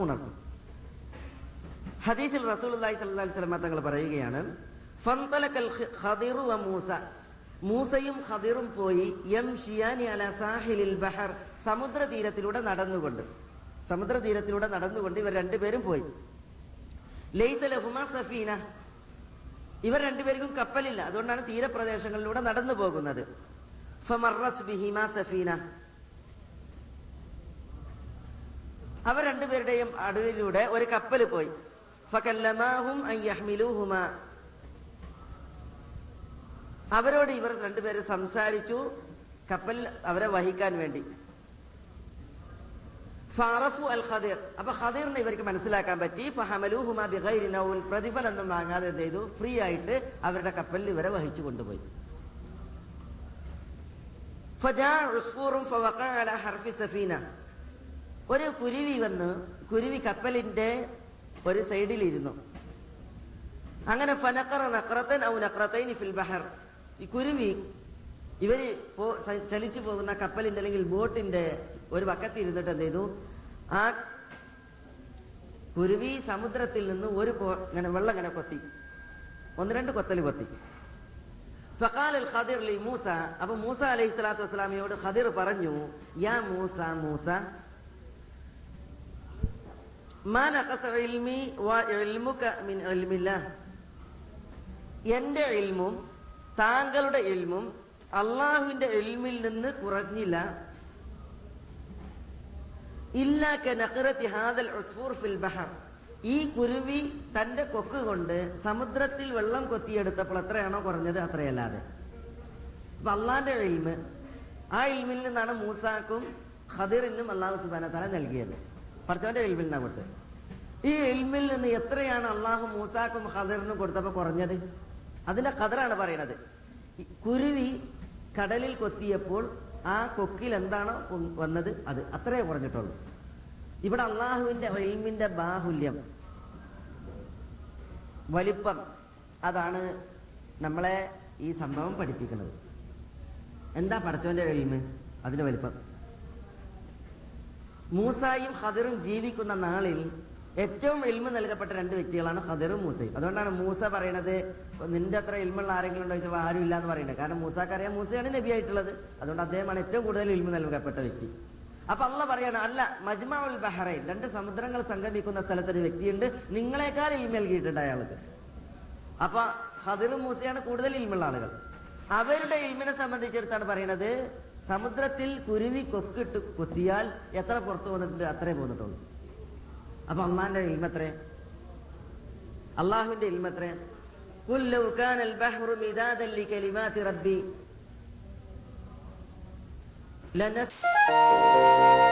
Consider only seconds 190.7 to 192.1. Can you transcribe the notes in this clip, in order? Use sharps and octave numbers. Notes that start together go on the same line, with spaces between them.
F5
G#5
D#3 F5 A#5
C2
C3
C2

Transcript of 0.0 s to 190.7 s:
ഉണർത്തും. ഹദീസിൽ റസൂൽ അലൈഹി സ്വലം തങ്ങൾ പറയുകയാണ് മൂസ. മൂസയും ഖദിറും പോയി യം ഷിയാനി അല സാഹിലിൽ ബഹർ സമുദ്രതീരത്തിലൂടെ നടന്നുകൊണ്ട് സമുദ്ര തീരത്തിലൂടെ നടന്നുകൊണ്ട് ഇവർ രണ്ടുപേരും പോയി. ലൈസ ലഹുമ സഫീന. ഇവർ രണ്ടുപേർക്കും കപ്പലില്ല. അതുകൊണ്ടാണ് തീരപ്രദേശങ്ങളിലൂടെ നടന്നു പോകുന്നത്. സഫീന. അവർ രണ്ടുപേരുടെയും അടുവിലൂടെ ഒരു കപ്പൽ പോയി. അവരോട് ഇവർ രണ്ടുപേരും സംസാരിച്ചു. കപ്പൽ അവരെ വഹിക്കാൻ വേണ്ടി. ഖദീർ. അപ്പൊ ഖദീറിനെ ഇവർക്ക് മനസ്സിലാക്കാൻ പറ്റി. ഫഹമലൂഹുമാ ബിഗൈരി പ്രതിഫലൊന്നും വാങ്ങാതെ എന്ത് ചെയ്തു? ഫ്രീ ആയിട്ട് അവരുടെ കപ്പലിൽ ഇവരെ വഹിച്ചു കൊണ്ടുപോയി. സഫീന. ഒരു കുരുവി വന്ന് കുരുവി കപ്പലിന്റെ ഒരു സൈഡിൽ ഇരുന്നു അങ്ങനെ നക്രത്തൻ ഔ ഫിൽ ബഹർ. ഈ കുരുവി ഇവർ ചലിച്ചു പോകുന്ന കപ്പലിന്റെ അല്ലെങ്കിൽ ബോട്ടിന്റെ ഒരു പക്കത്തിൽ ഇരുന്നിട്ട് എന്ത് ചെയ്തു? ആ കുരുവി സമുദ്രത്തിൽ നിന്ന് ഒരു ഇങ്ങനെ വെള്ളം ഇങ്ങനെ കൊത്തി. ഒന്ന് രണ്ട് കൊത്തൽ കൊത്തി. അൽ ഖദിർ മൂസ. അപ്പൊ മൂസ അലൈഹി സ്വലാത്തു വസ്സലാമിയോട് ഖദിർ പറഞ്ഞു യാ മൂസ മൂസ എന്റെ ഇൽമും താങ്കളുടെ ഇൽമും അള്ളാഹുവിന്റെ ഇൽമിൽ നിന്ന് കുറഞ്ഞില്ല ഇല്ലാക്ക നഖറത്തി ഹാദൽ ഉസ്ഫൂർ ഫിൽ ബഹർ ഈ കുരുവി തന്റെ കൊക്ക് കൊണ്ട് സമുദ്രത്തിൽ വെള്ളം കൊത്തിയെടുത്തപ്പോൾ എത്രയാണോ കുറഞ്ഞത് അത്രയല്ലാതെ. അപ്പൊ അള്ളാന്റെ ഇൽമ് ആ ഇൽമിൽ നിന്നാണ് മൂസാക്കും ഖദിറിനും അള്ളാഹു തല നൽകിയത്. പഠിച്ചവന്റെ ഇൽമിൽ നിന്നാണ് കൊടുത്തത്. ഈ ഇൽമിൽ നിന്ന് എത്രയാണ് അള്ളാഹു മൂസാക്കും ഖദിറിനും കൊടുത്തപ്പോ കുറഞ്ഞത്? അതിന്റെ ഖദറാണ് പറയുന്നത്. കുരുവി കടലിൽ കൊത്തിയപ്പോൾ ആ കൊക്കിൽ എന്താണ് വന്നത്? അത് അത്രേ കുറഞ്ഞിട്ടുള്ളൂ ഇവിടെ അള്ളാഹുവിന്റെ ഇൽമിന്റെ ബാഹുല്യം. വലിപ്പം. അതാണ് നമ്മളെ ഈ സംഭവം പഠിപ്പിക്കുന്നത്. എന്താ പടച്ചവന്റെ ഇൽമ്? അതിന്റെ വലിപ്പം. മൂസായും ഹദറും ജീവിക്കുന്ന നാളിൽ ഏറ്റവും എൽമ നൽകപ്പെട്ട രണ്ട് വ്യക്തികളാണ് ഹദറും മൂസയും. അതുകൊണ്ടാണ് മൂസ പറയണത് നിന്റെ അത്ര എൽമുള്ള ആരെങ്കിലും ഉണ്ടോ? ചോദിച്ചാൽ ആരും ഇല്ല എന്ന് പറയുന്നത് കാരണം മൂസാക്ക് അറിയാം മൂസയാണ് നബി ആയിട്ടുള്ളത് അതുകൊണ്ട് അദ്ദേഹമാണ് ഏറ്റവും കൂടുതൽ എൽമ നൽകപ്പെട്ട വ്യക്തി. അപ്പൊ അള്ള പറയാണ് അല്ല മജ്മാഉൽ ബഹറൈൻ രണ്ട് സമുദ്രങ്ങൾ സംഗമിക്കുന്ന സ്ഥലത്ത് ഒരു വ്യക്തിയുണ്ട്. നിങ്ങളെക്കാൾ ഇൽമ നൽകിയിട്ടുണ്ട് അയാൾക്ക്. അപ്പൊ ഹദറും മൂസയാണ് കൂടുതൽ ഇൽമുള്ള ആളുകൾ. അവരുടെ ഇൽമിനെ സംബന്ധിച്ചിടത്താണ് പറയുന്നത് സമുദ്രത്തിൽ കുരുവി കൊക്കിട്ട് കൊത്തിയാൽ എത്ര പുറത്തു വന്നിട്ടുണ്ട്? അത്രേ പോന്നിട്ടുള്ളൂ. അപ്പൊ അള്ളാന്റെ ഇൽമത്രേ അള്ളാഹുവിന്റെ ഇൽമത്രേ